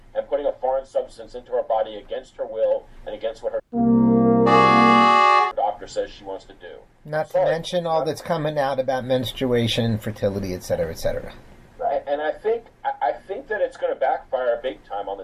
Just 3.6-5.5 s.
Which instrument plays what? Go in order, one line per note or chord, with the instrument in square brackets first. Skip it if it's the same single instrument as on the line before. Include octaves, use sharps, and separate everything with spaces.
[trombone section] C2 A#3
[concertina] F#4 G#4 D5